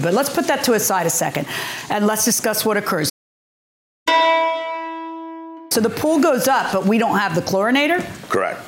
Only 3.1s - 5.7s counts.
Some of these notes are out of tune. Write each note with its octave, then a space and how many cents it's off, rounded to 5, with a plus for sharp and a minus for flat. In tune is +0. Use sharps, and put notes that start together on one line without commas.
E4 -15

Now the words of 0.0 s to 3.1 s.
But let's put that to a side a second and let's discuss what occurs.